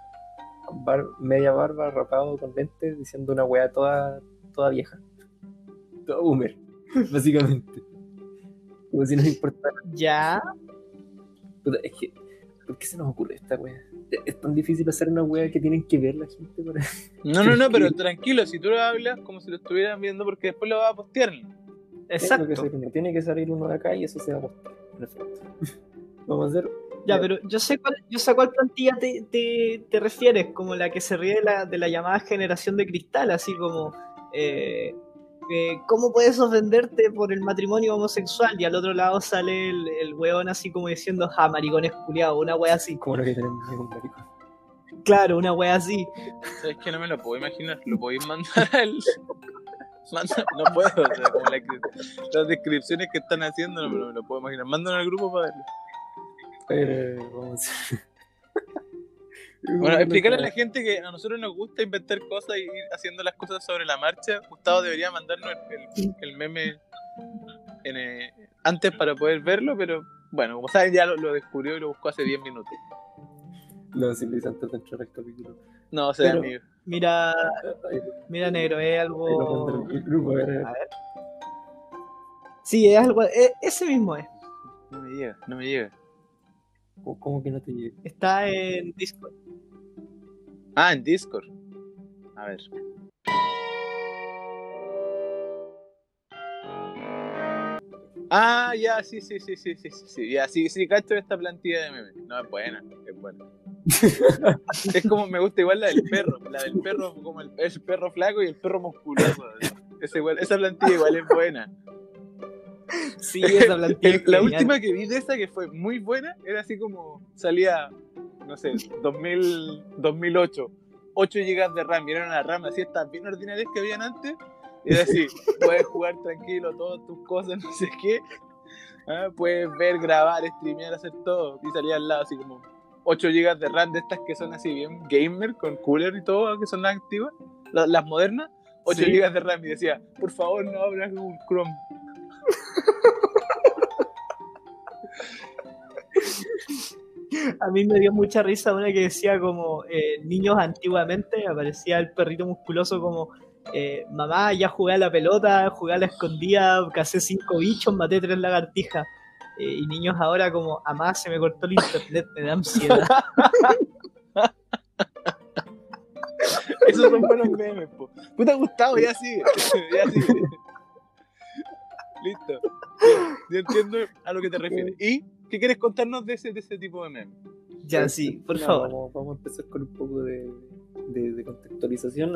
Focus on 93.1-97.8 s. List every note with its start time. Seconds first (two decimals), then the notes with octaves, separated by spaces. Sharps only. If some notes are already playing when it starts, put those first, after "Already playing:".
93.27 F#3 A#4 B5
94.69 E2 G4 D5
96.32 G4 F5
96.63 F#1 F#3 G#4
96.96 G#1 B3 D4 G#4
97.32 D#3 F#3 A3 D#4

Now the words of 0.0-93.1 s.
con bar- media barba, rapado, con lentes, diciendo una weá toda, toda vieja. Todo boomer, básicamente. Como si no importara Ya. Puta, es que, ¿por qué se nos ocurre esta wea? Es- Es tan difícil hacer una wea que tienen que ver la gente para. No, no, no, pero tranquilo, si tú lo hablas como si lo estuvieran viendo, porque después lo vas a postear. Tiene que, Exacto. Tiene que salir uno de acá y eso se va a mostrar. Perfecto. Vamos a hacer. Ya, pero yo sé cuál, yo sé a cuál plantilla te, te, te refieres, como la que se ríe de la, de la llamada generación de cristal, así como eh, eh, ¿cómo puedes ofenderte por el matrimonio homosexual? Y al otro lado sale el, el weón así como diciendo, ja, maricones culiados, una wea así. Como lo que tenemos en un maricón. Claro, una wea así. Es que no me lo puedo imaginar. Lo podéis mandar al. Manda- no puedo, o sea, como la las descripciones que están haciendo no me lo, me lo puedo imaginar. Mándalo al grupo para verlo. Pero vamos a Bueno, explicarle a la gente que a nosotros nos gusta inventar cosas y ir haciendo las cosas sobre la marcha. Gustavo debería mandarnos el, el- el meme en, eh, antes para poder verlo, pero bueno, como saben, ya lo, lo descubrió y lo buscó hace 10 minutos. Los antes de entrar al capítulo. No, o sea, Pero- amigo. Mira, mira negro, es algo... mandaron el grupo, a ver, a ver. A ver. Sí, es algo... e- ese mismo es. No me llega, no me llega. ¿Cómo- ¿Cómo que no te llega? Está en Discord. Ah, en Discord. A ver.